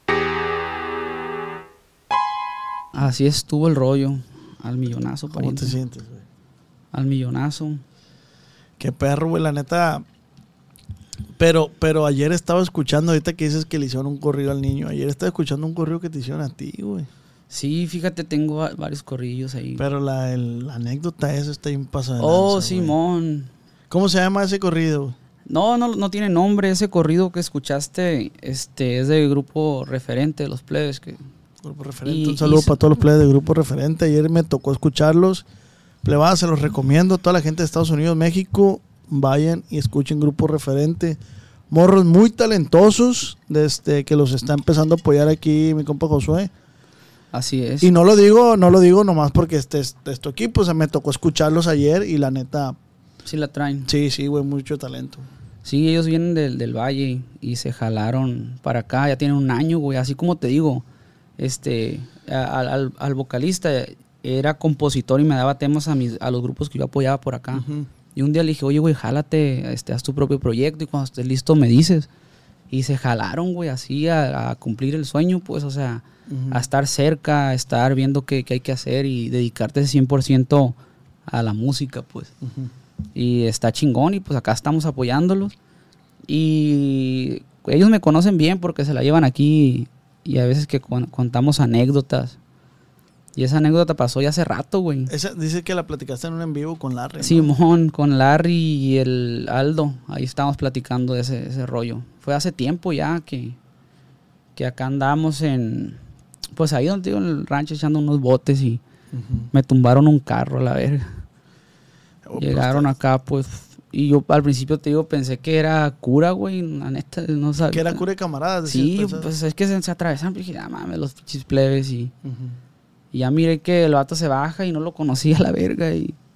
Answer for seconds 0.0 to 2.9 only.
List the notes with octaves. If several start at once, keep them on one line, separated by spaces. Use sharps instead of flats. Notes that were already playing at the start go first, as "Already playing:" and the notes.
E2 G4 G#4 A#6 C#7
G#5 B5 C6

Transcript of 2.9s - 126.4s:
Así estuvo el rollo. Al millonazo, ¿Cómo pariente. te sientes, güey? Al millonazo. Qué perro, güey, la neta. Pero, pero ayer estaba escuchando, ahorita que dices que le hicieron un corrido al niño, ayer estaba escuchando un corrido que te hicieron a ti, güey. Sí, fíjate, tengo va- varios corrillos ahí. Pero la, el- la anécdota esa está bien pasada. oh, lanza. Simón. ¿Cómo se llama ese corrido? No, no, no tiene nombre. Ese corrido que escuchaste este, es del grupo referente de los plebes. Que, Grupo referente. Y- un saludo y- para todos los players del grupo referente. Ayer me tocó escucharlos. Plebada, se los recomiendo a toda la gente de Estados Unidos, México. Vayan y escuchen grupo referente. Morros muy talentosos, desde que los está empezando a apoyar aquí mi compa Josué. Así es. Y no lo digo, no lo digo nomás porque este es de tu equipo, o sea, me tocó escucharlos ayer y la neta, Sí la traen. sí, sí, güey, mucho talento. Sí, ellos vienen del, del valle y se jalaron para acá. Ya tienen un año, güey. Así como te digo, este, al, al- al vocalista era compositor y me daba temas a, mis, a los grupos que yo apoyaba por acá. Ujú. Y un día le dije, oye, güey, jálate, este, haz tu propio proyecto y cuando estés listo me dices. Y se jalaron, güey, así a, a cumplir el sueño, pues, o sea, Ujú. a estar cerca, a estar viendo qué, qué hay que hacer y dedicarte 100% a la música, pues. Ujú. Y está chingón y pues acá estamos apoyándolos. Y ellos me conocen bien porque se la llevan aquí y a veces que con- contamos anécdotas. Y esa anécdota pasó ya hace rato, güey. Esa, dice que la platicaste en un en vivo con Larry. ¿no? Simón con Larry y el Aldo, ahí estábamos platicando de ese, ese rollo. Fue hace tiempo ya que, que acá andamos en, pues ahí donde digo, en el rancho echando unos botes y me tumbaron un carro a la verga. Oh, Llegaron pero acá, pues, y yo al principio te digo, pensé que era cura, güey, la neta, no sabía. Que era cura de camaradas. Sí, pues es que se, se atravesaron, y dije, ah, mames, los pinches plebes, y, y ya miré que el vato se baja y no lo conocía la verga, y